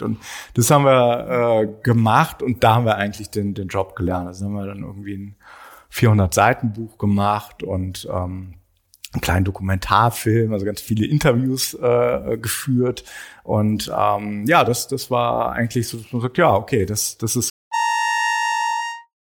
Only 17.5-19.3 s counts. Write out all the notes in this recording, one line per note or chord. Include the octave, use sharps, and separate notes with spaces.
A5 A#5